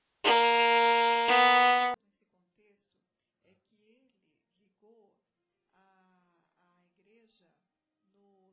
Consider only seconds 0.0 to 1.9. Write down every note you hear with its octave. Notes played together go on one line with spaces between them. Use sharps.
A#3
B3